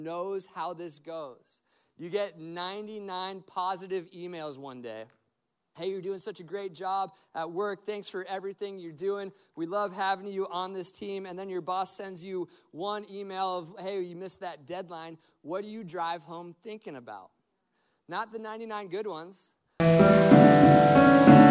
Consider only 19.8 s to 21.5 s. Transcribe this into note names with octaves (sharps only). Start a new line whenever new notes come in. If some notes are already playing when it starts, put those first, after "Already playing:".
Already playing: E3
G3
D3
D3
C#4
D3